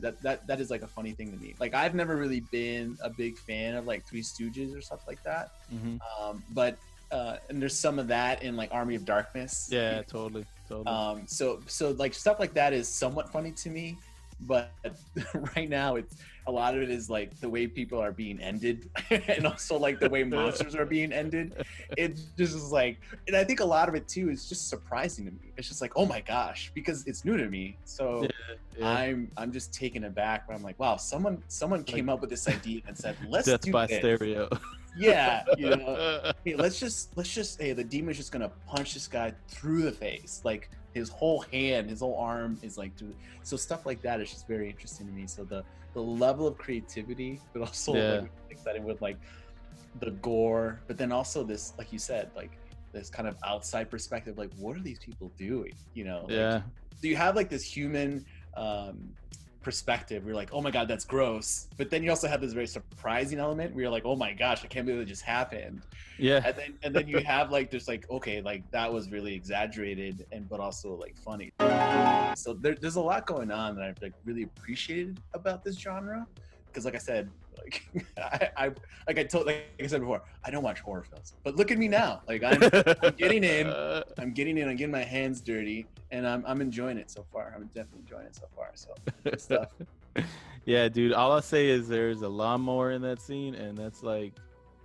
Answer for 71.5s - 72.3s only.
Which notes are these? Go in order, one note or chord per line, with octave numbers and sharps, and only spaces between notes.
B2 G#3 C#4 D#5
F#5
G#5
B2 G#3 C#4 F#5
G#5